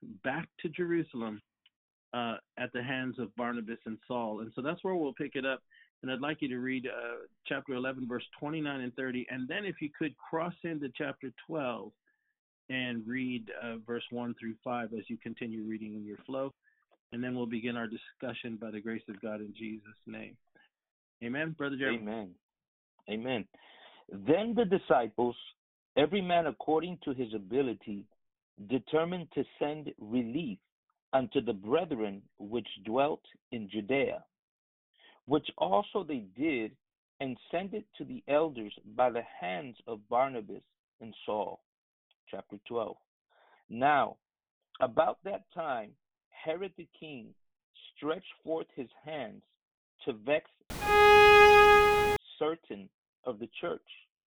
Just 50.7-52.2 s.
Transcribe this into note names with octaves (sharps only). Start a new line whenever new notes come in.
G#4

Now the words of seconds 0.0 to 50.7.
back to Jerusalem uh, at the hands of Barnabas and Saul. And so that's where we'll pick it up and I'd like you to read uh, chapter 11, verse 29 and 30. And then, if you could cross into chapter 12 and read uh, verse 1 through 5 as you continue reading in your flow. And then we'll begin our discussion by the grace of God in Jesus' name. Amen, Brother Jeremy. Amen. Amen. Then the disciples, every man according to his ability, determined to send relief unto the brethren which dwelt in Judea which also they did, and sent it to the elders by the hands of Barnabas and Saul. Chapter 12. Now, about that time, Herod the king stretched forth his hands to vex